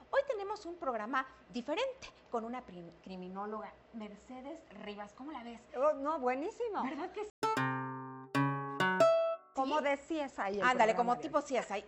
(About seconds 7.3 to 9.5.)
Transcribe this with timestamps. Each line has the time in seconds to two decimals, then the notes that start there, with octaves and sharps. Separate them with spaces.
7.43 A4
7.57 C3
8.35 C#3
8.80 F#3
9.00 E5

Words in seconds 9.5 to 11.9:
Como de CSI. Ándale, como tipo CSI.